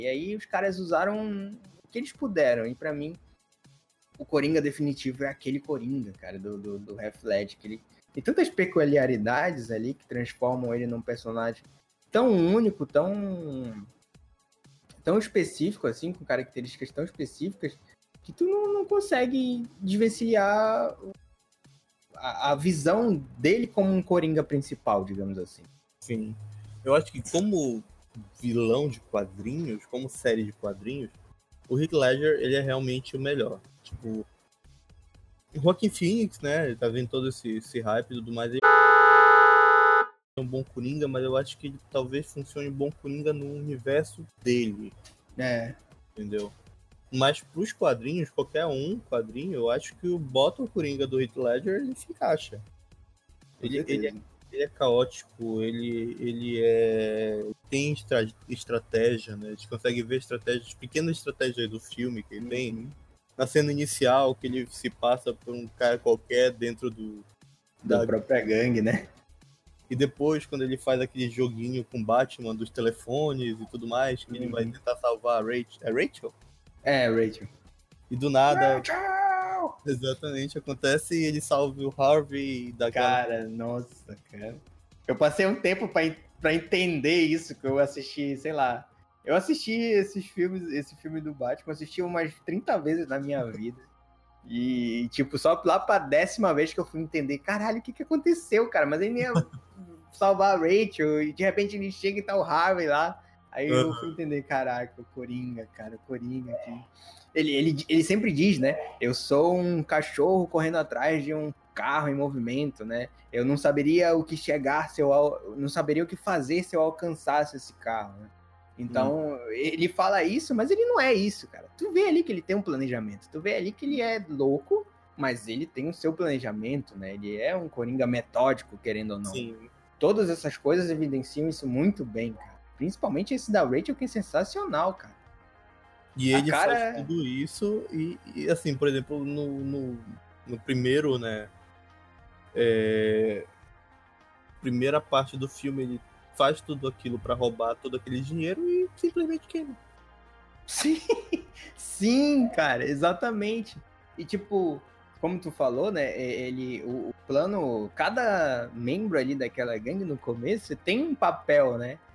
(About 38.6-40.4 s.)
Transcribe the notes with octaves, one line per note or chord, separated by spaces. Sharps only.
G#4 A4 B4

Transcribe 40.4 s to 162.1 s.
é um bom Coringa, mas eu acho que ele talvez funcione bom Coringa no universo dele, É, entendeu? Mas pros quadrinhos, qualquer um quadrinho, eu acho que o bota o Coringa do Heath Ledger, ele se encaixa. Ele, ele, é, ele é caótico, ele, ele é tem estra- estratégia, né? A gente consegue ver estratégias, pequenas estratégias do filme que ele tem. Uhum. Na cena inicial, que ele se passa por um cara qualquer dentro do. da Da, própria gangue, né? e depois, quando ele faz aquele joguinho com Batman dos telefones e tudo mais, que ele Uhum. vai tentar salvar a Rachel. É Rachel? É, Rachel. E do nada, Rachel! exatamente, acontece e ele salva o Harvey daquela. Cara, nossa, cara. Eu passei um tempo pra entender isso, que eu assisti, sei lá. Eu assisti esses filmes, esse filme do Batman, assisti umas 30 vezes na minha vida. E, tipo, só lá pra décima vez que eu fui entender, caralho, o que que aconteceu, cara? Mas ele ia salvar a Rachel, e de repente ele chega e tá o Harvey lá. Aí eu fui entender, caraca, o Coringa, cara, o Coringa aqui. Ele, ele, ele sempre diz, né? Eu sou um cachorro correndo atrás de um carro em movimento, né? Eu não saberia o que chegar se eu al- não saberia o que fazer se eu alcançasse esse carro, né? Então, ele fala isso, mas ele não é isso, cara. Tu vê ali que ele tem um planejamento, tu vê ali que ele é louco, mas ele tem o seu planejamento, né? Ele é um coringa metódico, querendo ou não. Sim. Todas essas coisas evidenciam isso muito bem, cara. Principalmente esse da Rachel, que é sensacional, cara. E A ele cara faz é- tudo isso e, e, assim, por exemplo, no, no, no primeiro, né? é, primeira parte do filme, ele faz tudo aquilo pra roubar todo aquele dinheiro e simplesmente queima. Sim, sim, cara, exatamente. E tipo, como tu falou, né? Ele, o, o plano, cada membro ali daquela gangue no começo tem um papel, né?